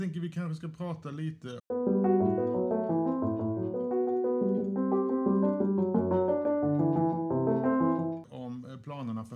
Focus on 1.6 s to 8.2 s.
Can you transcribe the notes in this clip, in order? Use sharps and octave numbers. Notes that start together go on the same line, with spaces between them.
B3
G3
F#4
A2
B3
F#3
A3
E3
C4
A2
A2
F#3
B3
F#4
F#4
B3
G3
G3
C4
G4
C4
G3
D4
G3
F#3
F#2
F#3
D4
D4
D3
E3
E3
E3
C3
A3
C4
E3
E3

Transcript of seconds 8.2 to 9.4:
om eh, planerna för